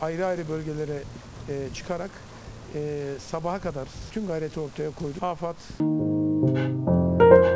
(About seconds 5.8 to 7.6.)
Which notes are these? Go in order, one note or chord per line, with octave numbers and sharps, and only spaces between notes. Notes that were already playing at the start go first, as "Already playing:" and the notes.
Already playing: D#3 A#3
G#2
C3
F2
A#4
F3 C5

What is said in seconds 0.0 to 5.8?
ayrı ayrı bölgelere e, çıkarak e, sabaha kadar tüm gayreti ortaya koyduk. AFAD,